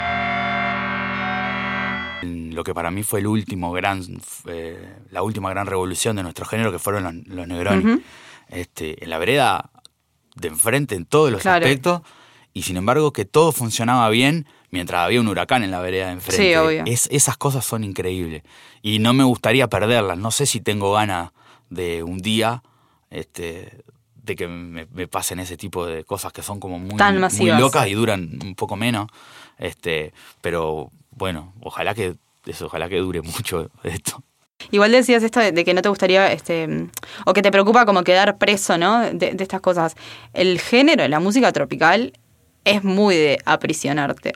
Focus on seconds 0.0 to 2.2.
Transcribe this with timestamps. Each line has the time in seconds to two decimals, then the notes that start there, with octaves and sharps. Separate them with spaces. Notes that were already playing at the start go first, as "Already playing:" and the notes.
Already playing: E2 B2 G3 F5
1.13 F#5
1.42 E5